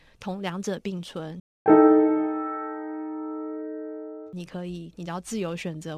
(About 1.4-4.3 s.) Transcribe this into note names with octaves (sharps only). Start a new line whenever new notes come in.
D#4 A4 G5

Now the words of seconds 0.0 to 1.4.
同两者并存。